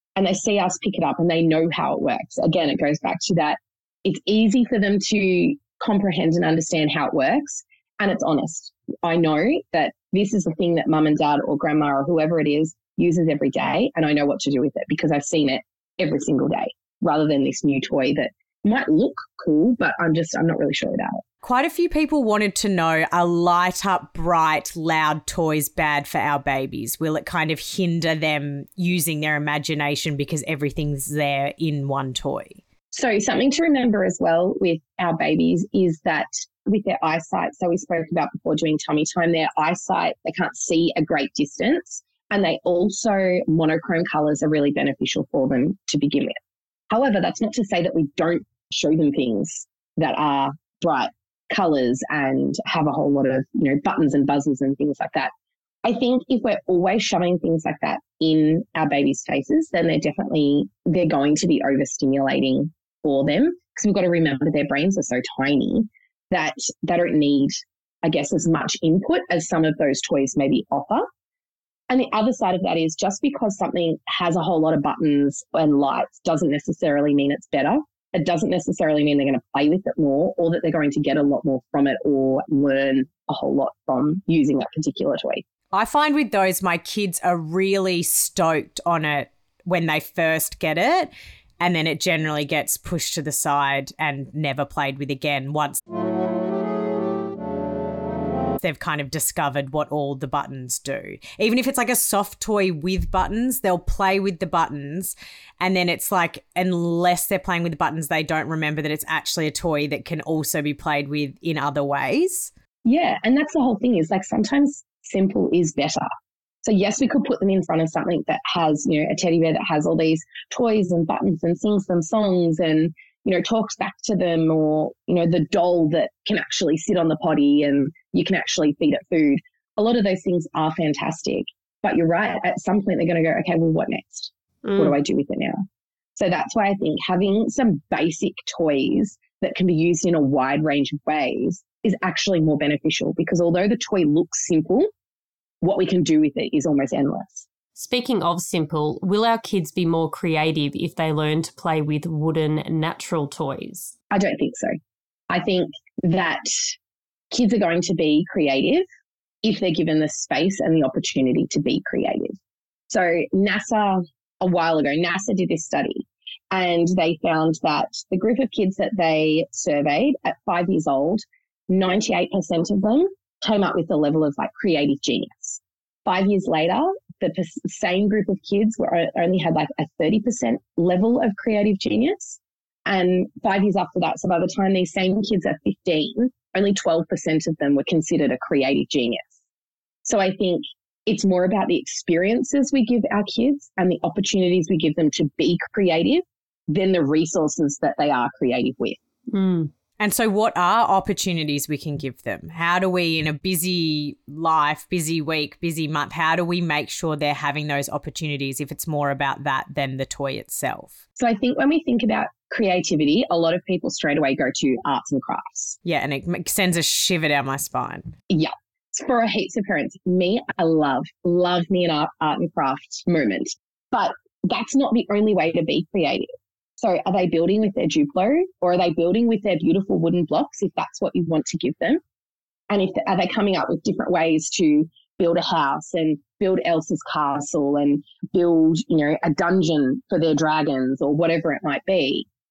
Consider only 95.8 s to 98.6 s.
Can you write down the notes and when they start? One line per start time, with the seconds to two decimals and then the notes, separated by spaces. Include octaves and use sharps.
95.89 A2 F#3 A3 F4
96.01 F#4
96.13 F#4
96.22 E4
96.29 F4
96.37 F#4
96.49 G4
96.60 G#4
96.96 G4
97.31 E2 C#3 F#3 A3 D4
98.03 D#4
98.15 D4
98.27 C4